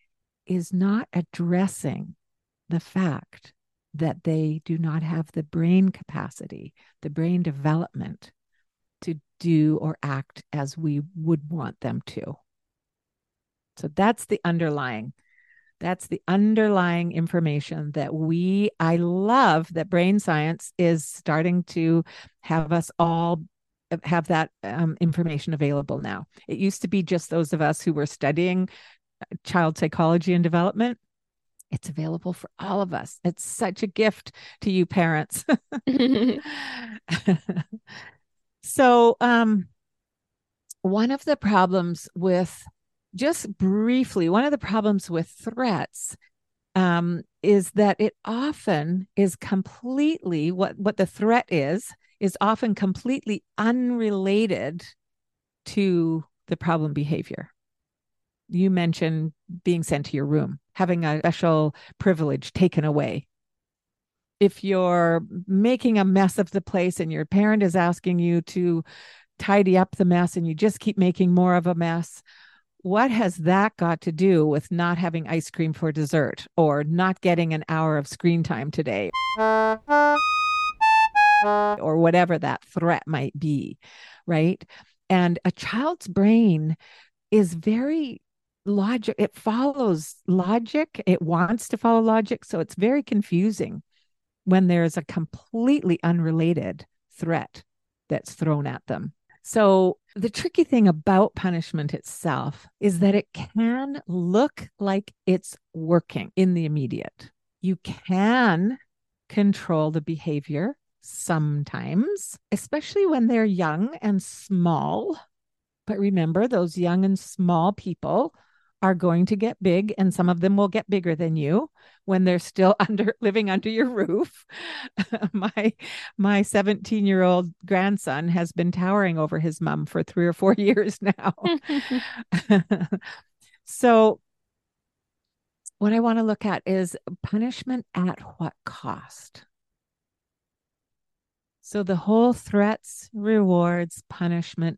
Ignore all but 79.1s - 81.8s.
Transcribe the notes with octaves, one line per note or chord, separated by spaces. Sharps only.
C6
A3
D4
D#6
A5
G#5
G#3